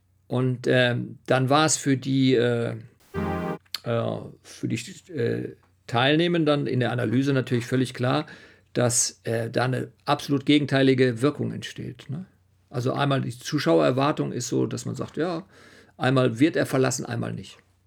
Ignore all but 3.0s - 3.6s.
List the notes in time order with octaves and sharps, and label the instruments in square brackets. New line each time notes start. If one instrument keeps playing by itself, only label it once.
[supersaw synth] F2 D#3 G#3 G4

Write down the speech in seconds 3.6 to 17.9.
äh für die äh, Teilnehmenden in der Analyse natürlich völlig klar, dass äh, da eine absolut gegenteilige Wirkung entsteht. Ne? Also einmal die Zuschauererwartung ist so, dass man sagt, ja, einmal wird er verlassen, einmal nicht.